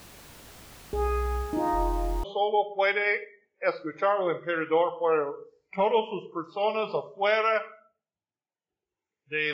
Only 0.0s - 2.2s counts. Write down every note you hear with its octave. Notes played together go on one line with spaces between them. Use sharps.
B1 G#4
D#4 F4
F1